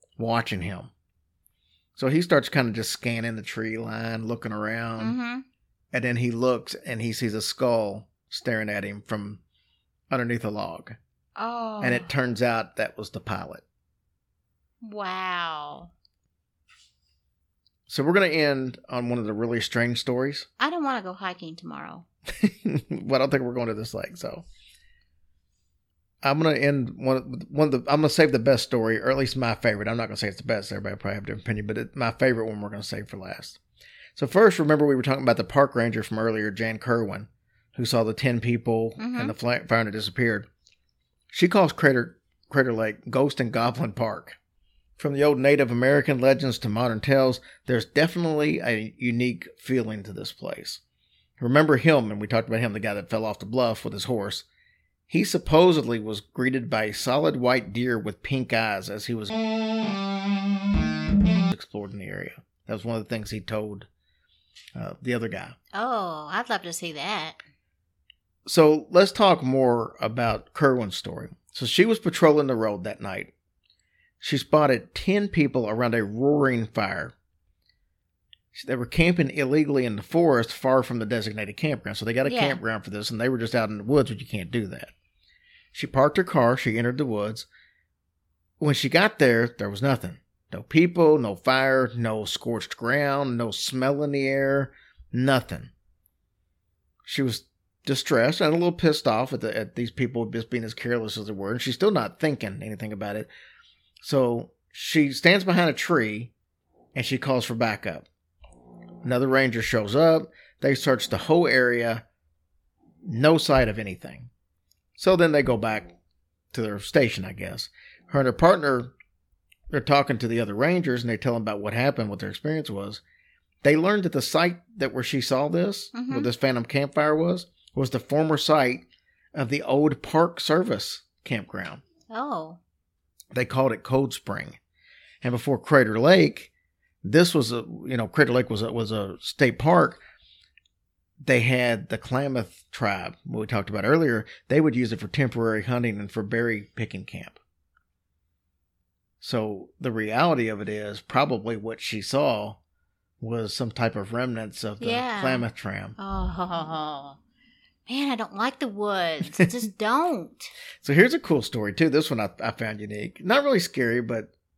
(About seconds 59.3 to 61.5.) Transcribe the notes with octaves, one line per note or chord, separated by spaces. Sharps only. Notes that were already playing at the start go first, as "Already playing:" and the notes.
Already playing: A3
G3
D#3 A3
G3
F3 A3
G3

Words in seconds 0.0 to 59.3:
watching him. So he starts kind of just scanning the tree line, looking around. Mm-hmm. And then he looks and he sees a skull staring at him from underneath a log. Oh. And it turns out that was the pilot. Wow. So we're going to end on one of the really strange stories. I don't want to go hiking tomorrow. but I don't think we're going to this lake. So I'm going to end one of, one of the. I'm going to save the best story, or at least my favorite. I'm not going to say it's the best. Everybody probably have a different opinion, but it, my favorite one we're going to save for last. So first, remember we were talking about the park ranger from earlier, Jan Kerwin, who saw the ten people Mhm. and the fire that disappeared. She calls Crater Crater Lake Ghost and Goblin Park. From the old Native American legends to modern tales, there's definitely a unique feeling to this place. Remember Hillman, we talked about him, the guy that fell off the bluff with his horse. He supposedly was greeted by a solid white deer with pink eyes as he was